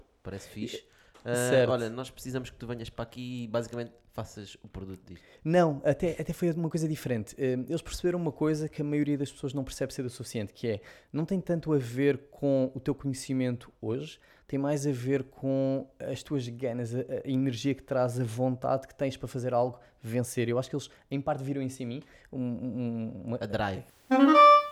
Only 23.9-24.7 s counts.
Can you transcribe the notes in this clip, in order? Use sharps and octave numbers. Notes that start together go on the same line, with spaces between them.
C4
C#4
D#4
D5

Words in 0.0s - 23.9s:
parece fixe. Uh, olha, nós precisamos que tu venhas para aqui e basicamente faças o produto disto. Não, até, até foi uma coisa diferente. Uh, eles perceberam uma coisa que a maioria das pessoas não percebe ser o suficiente, que é, não tem tanto a ver com o teu conhecimento hoje, tem mais a ver com as tuas ganas, a, a energia que traz, a vontade que tens para fazer algo vencer. Eu acho que eles, em parte, viram em mim um, um, uma, a drive.